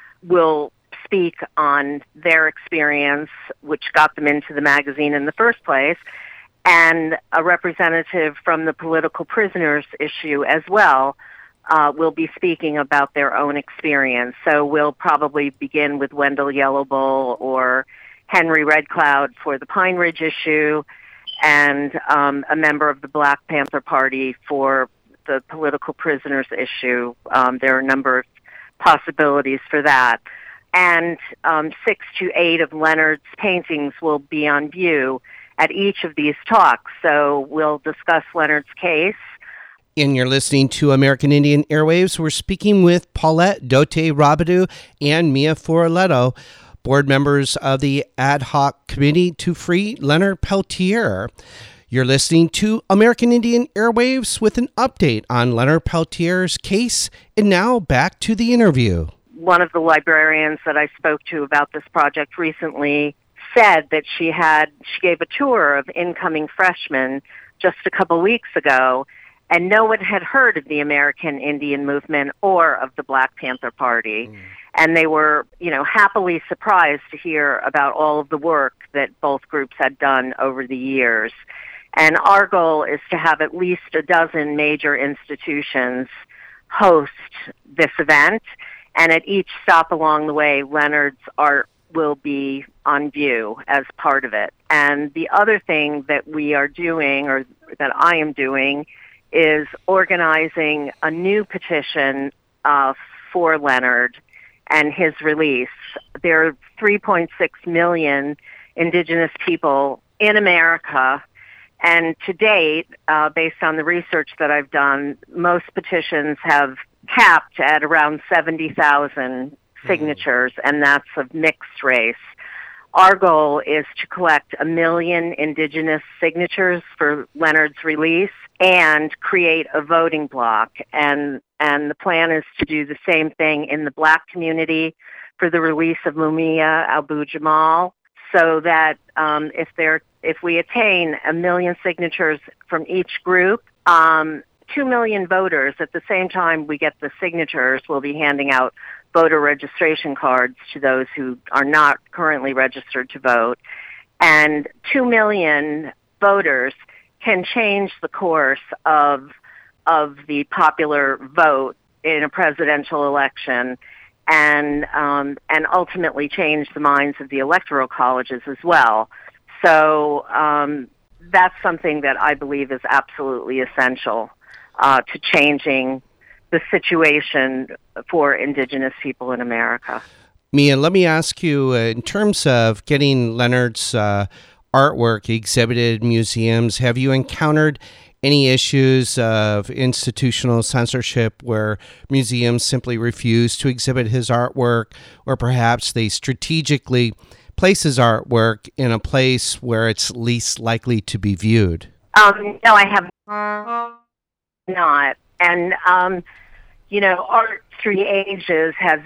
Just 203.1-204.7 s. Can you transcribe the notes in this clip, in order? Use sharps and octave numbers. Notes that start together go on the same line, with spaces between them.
G#3
A#3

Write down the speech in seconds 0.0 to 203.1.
will speak on their experience, which got them into the magazine in the first place, and a representative from the political prisoners issue as well uh, will be speaking about their own experience. So we'll probably begin with Wendell Yellowbull or Henry Red Cloud for the Pine Ridge issue, and um, a member of the Black Panther Party for the political prisoners issue. Um, there are a number of possibilities for that. And um, six to eight of Leonard's paintings will be on view at each of these talks. So we'll discuss Leonard's case. And you're listening to American Indian Airwaves. We're speaking with Paulette Dote Robideau and Mia Feroleta, board members of the ad hoc committee to free Leonard Peltier. You're listening to American Indian Airwaves with an update on Leonard Peltier's case. And now back to the interview. One of the librarians that I spoke to about this project recently said that she had she gave a tour of incoming freshmen just a couple weeks ago and no one had heard of the American Indian movement or of the Black Panther Party. Mm. And they were, you know, happily surprised to hear about all of the work that both groups had done over the years. And our goal is to have at least a dozen major institutions host this event. And at each stop along the way, Leonard's art will be on view as part of it. And the other thing that we are doing, or that I am doing, is organizing a new petition uh, for Leonard and his release. There are 3.6 million indigenous people in America. And to date, uh, based on the research that I've done, most petitions have capped at around 70,000 mm-hmm. signatures, mm-hmm. and that's of mixed race. Our goal is to collect a million indigenous signatures for Leonard's release and create a voting block. And, and the plan is to do the same thing in the black community for the release of Mumia Abu Jamal so that um, if there if we attain a million signatures from each group, um, two million voters at the same time we get the signatures, we'll be handing out voter registration cards to those who are not currently registered to vote. And 2 million voters can change the course of, of the popular vote in a presidential election and, um, and ultimately change the minds of the electoral colleges as well. So um, that's something that I believe is absolutely essential uh, to changing the situation for indigenous people in America. Mia, let me ask you uh, in terms of getting Leonard's uh, artwork exhibited in museums, have you encountered any issues of institutional censorship where museums simply refuse to exhibit his artwork, or perhaps they strategically place his artwork in a place where it's least likely to be viewed? Um, no, I have